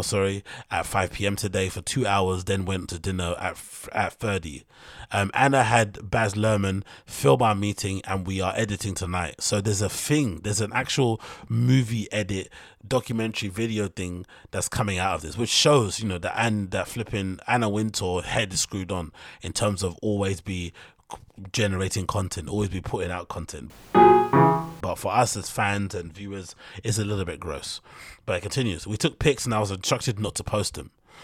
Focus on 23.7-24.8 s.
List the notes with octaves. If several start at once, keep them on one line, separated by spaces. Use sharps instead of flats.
A#2 F#3 G#4
C#3 E3